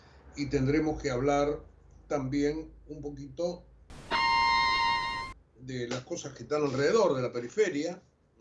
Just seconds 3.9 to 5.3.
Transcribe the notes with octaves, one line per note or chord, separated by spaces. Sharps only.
A#5 C6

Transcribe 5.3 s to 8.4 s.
de las cosas que están alrededor de la periferia.